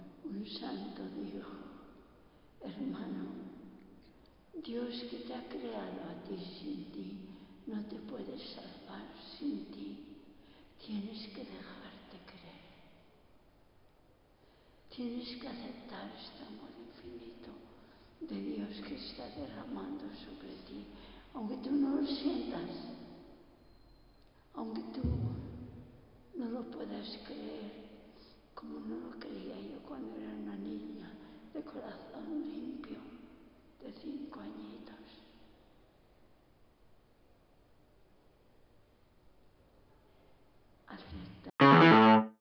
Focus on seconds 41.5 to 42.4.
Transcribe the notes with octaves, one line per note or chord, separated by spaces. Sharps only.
C#3
E2
E3
A2